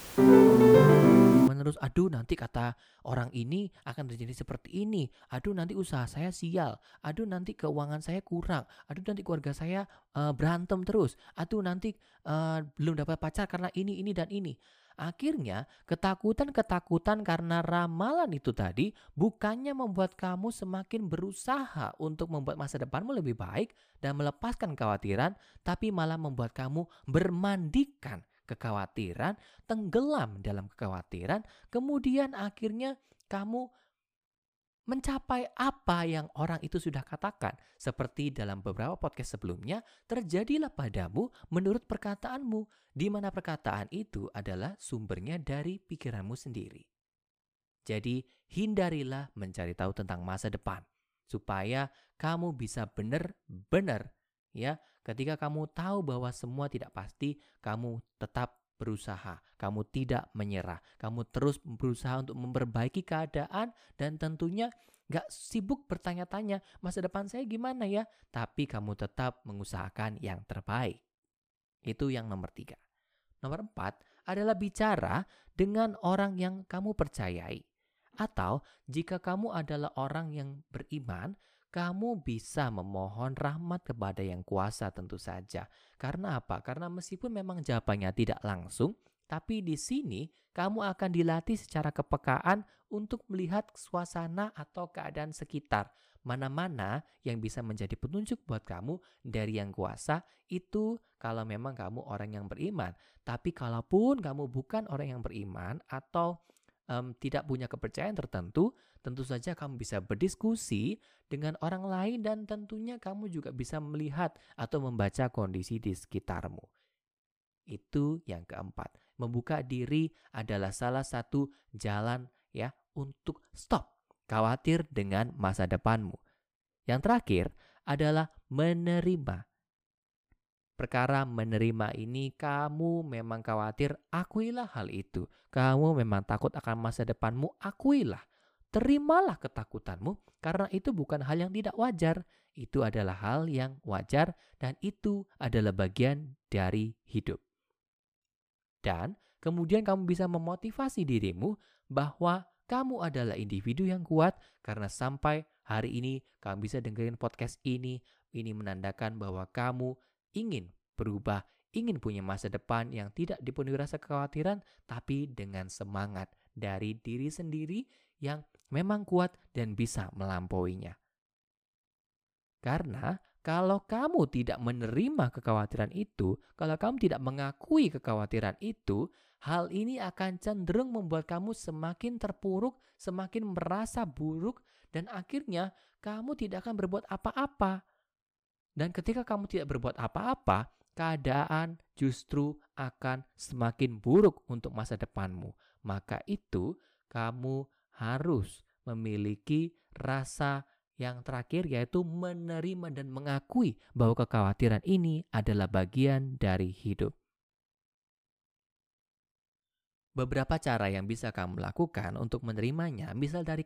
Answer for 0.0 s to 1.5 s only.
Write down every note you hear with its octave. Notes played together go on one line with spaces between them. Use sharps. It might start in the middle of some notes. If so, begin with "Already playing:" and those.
C3 G3 G4
B4
A4
B2 A3
A4
D3 G3 C5
E4
B2 G3
C3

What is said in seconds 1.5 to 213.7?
menerus. Aduh nanti kata orang ini akan terjadi seperti ini. Aduh nanti usaha saya sial. Aduh nanti keuangan saya kurang. Aduh nanti keluarga saya uh, berantem terus. Aduh nanti uh, belum dapat pacar karena ini, ini, dan ini. Akhirnya, ketakutan-ketakutan karena ramalan itu tadi bukannya membuat kamu semakin berusaha untuk membuat masa depanmu lebih baik dan melepaskan kekhawatiran, tapi malah membuat kamu bermandikan kekhawatiran, tenggelam dalam kekhawatiran, kemudian akhirnya kamu mencapai apa yang orang itu sudah katakan. Seperti dalam beberapa podcast sebelumnya, terjadilah padamu menurut perkataanmu, di mana perkataan itu adalah sumbernya dari pikiranmu sendiri. Jadi, hindarilah mencari tahu tentang masa depan, supaya kamu bisa benar-benar ya, ketika kamu tahu bahwa semua tidak pasti, kamu tetap berusaha, kamu tidak menyerah, kamu terus berusaha untuk memperbaiki keadaan dan tentunya gak sibuk bertanya-tanya masa depan saya gimana ya, tapi kamu tetap mengusahakan yang terbaik. Itu yang nomor tiga. Nomor empat adalah bicara dengan orang yang kamu percayai. Atau jika kamu adalah orang yang beriman, kamu bisa memohon rahmat kepada yang kuasa tentu saja. Karena apa? Karena meskipun memang jawabannya tidak langsung, tapi di sini kamu akan dilatih secara kepekaan untuk melihat suasana atau keadaan sekitar. Mana-mana yang bisa menjadi petunjuk buat kamu dari yang kuasa itu kalau memang kamu orang yang beriman. Tapi kalaupun kamu bukan orang yang beriman atau um, tidak punya kepercayaan tertentu, tentu saja kamu bisa berdiskusi dengan orang lain dan tentunya kamu juga bisa melihat atau membaca kondisi di sekitarmu. Itu yang keempat. Membuka diri adalah salah satu jalan ya untuk stop khawatir dengan masa depanmu. Yang terakhir adalah menerima perkara menerima ini kamu memang khawatir, akuilah hal itu. Kamu memang takut akan masa depanmu, akuilah. Terimalah ketakutanmu karena itu bukan hal yang tidak wajar. Itu adalah hal yang wajar dan itu adalah bagian dari hidup. Dan kemudian kamu bisa memotivasi dirimu bahwa kamu adalah individu yang kuat karena sampai hari ini kamu bisa dengerin podcast ini. Ini menandakan bahwa kamu ingin berubah, ingin punya masa depan yang tidak dipenuhi rasa kekhawatiran, tapi dengan semangat dari diri sendiri yang memang kuat dan bisa melampauinya. Karena kalau kamu tidak menerima kekhawatiran itu, kalau kamu tidak mengakui kekhawatiran itu, hal ini akan cenderung membuat kamu semakin terpuruk, semakin merasa buruk, dan akhirnya kamu tidak akan berbuat apa-apa. Dan ketika kamu tidak berbuat apa-apa, keadaan justru akan semakin buruk untuk masa depanmu. Maka itu kamu harus memiliki rasa yang terakhir yaitu menerima dan mengakui bahwa kekhawatiran ini adalah bagian dari hidup. Beberapa cara yang bisa kamu lakukan untuk menerimanya, misal dari